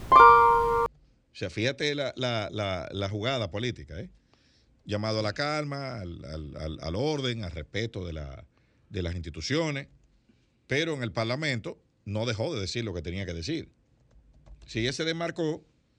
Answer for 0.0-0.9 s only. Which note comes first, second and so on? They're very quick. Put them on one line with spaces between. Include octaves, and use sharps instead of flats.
C6 D6 A#4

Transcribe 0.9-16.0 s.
O sea, fíjate la, la- la- la jugada política, ¿eh? Llamado a la calma, al, al- al- al orden, al respeto de las instituciones. Pero en el Parlamento no dejó de decir lo que tenía que decir. Si ella se demarcó